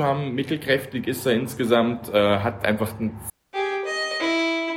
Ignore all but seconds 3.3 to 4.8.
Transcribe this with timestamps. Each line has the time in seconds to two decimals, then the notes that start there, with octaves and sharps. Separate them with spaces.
3.54 G4 G#4
3.85 D#5
4.20 E4